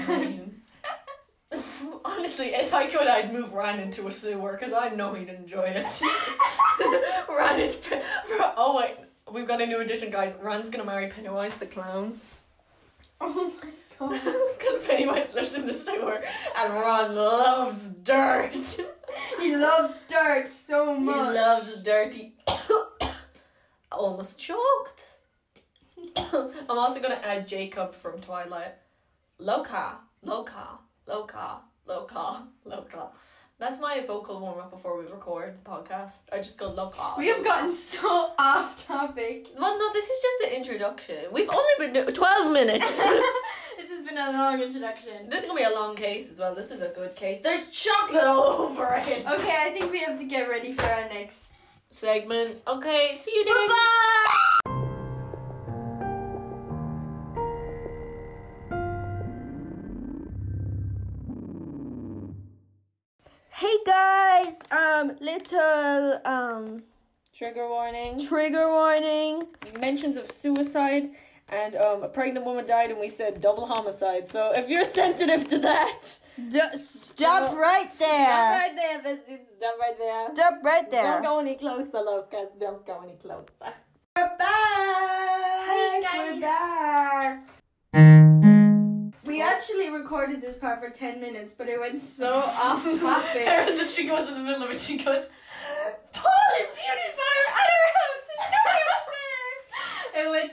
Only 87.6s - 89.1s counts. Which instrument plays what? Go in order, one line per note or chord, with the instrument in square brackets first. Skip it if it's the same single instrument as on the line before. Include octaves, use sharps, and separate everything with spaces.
[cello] D#3
G#3